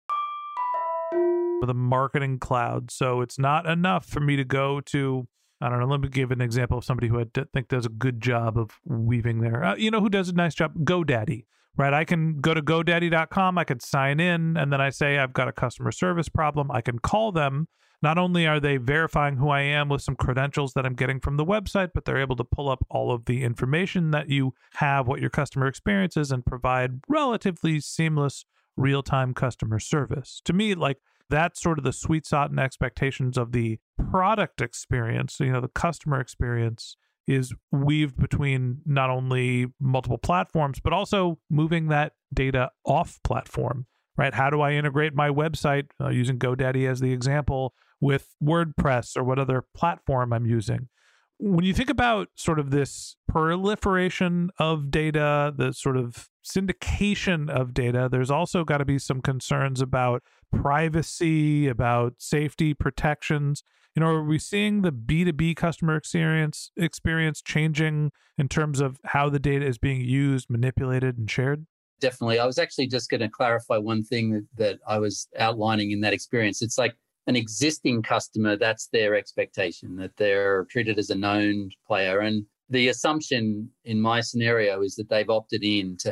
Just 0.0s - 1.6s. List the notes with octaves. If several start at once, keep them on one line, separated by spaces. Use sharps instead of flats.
D6
B5
E5
F4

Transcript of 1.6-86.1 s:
of the marketing clouds. So it's not enough for me to go to I don't know. Let me give an example of somebody who I think does a good job of weaving there. Uh, you know who does a nice job? GoDaddy, right? I can go to GoDaddy.com. I can sign in, and then I say I've got a customer service problem. I can call them. Not only are they verifying who I am with some credentials that I'm getting from the website, but they're able to pull up all of the information that you have, what your customer experience is, and provide relatively seamless real time customer service. To me, like that's sort of the sweet spot and expectations of the product experience, you know, the customer experience is weaved between not only multiple platforms, but also moving that data off platform, right? How do I integrate my website uh, using GoDaddy as the example with WordPress or what other platform I'm using? When you think about sort of this proliferation of data, the sort of syndication of data, there's also got to be some concerns about privacy, about safety protections. You know, are we seeing the B2B customer experience experience changing in terms of how the data is being used, manipulated, and shared? Definitely. I was actually just going to clarify one thing that, that I was outlining in that experience. It's like an existing customer, that's their expectation, that they're treated as a known player. And the assumption in my scenario is that they've opted in to